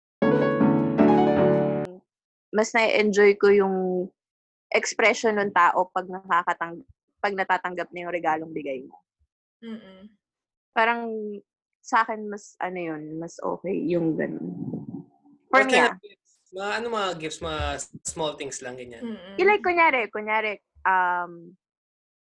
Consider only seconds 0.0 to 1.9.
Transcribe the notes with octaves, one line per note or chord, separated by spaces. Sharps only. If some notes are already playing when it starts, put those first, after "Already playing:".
E2 D3 A3 C#4 C#5
B4
C#5
E2 D3 A3 C#4
D2 D3 F#3 A3 D4 E5
G#5
F#5
D5
D2 D3 F#3 A3 D4